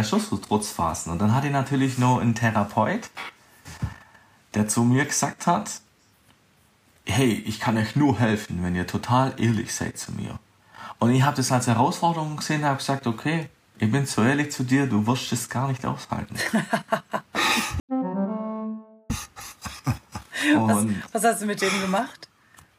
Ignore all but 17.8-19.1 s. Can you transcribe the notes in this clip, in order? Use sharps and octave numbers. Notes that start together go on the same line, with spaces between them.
C4
F#3
G3
A3